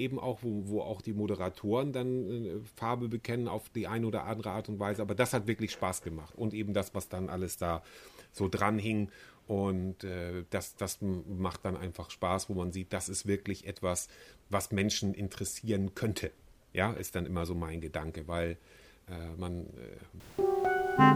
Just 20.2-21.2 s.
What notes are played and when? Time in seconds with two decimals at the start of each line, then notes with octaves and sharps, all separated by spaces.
20.39 F#4 G4
20.65 F#5
20.99 D3 G#3 C4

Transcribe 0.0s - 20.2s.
eben auch, wo, wo auch die Moderatoren dann äh, Farbe bekennen auf die eine oder andere Art und Weise. Aber das hat wirklich Spaß gemacht und eben das, was dann alles da so dran hing. Und äh, das, das macht dann einfach Spaß, wo man sieht, das ist wirklich etwas, was Menschen interessieren könnte. Ja, ist dann immer so mein Gedanke, weil äh, man, äh,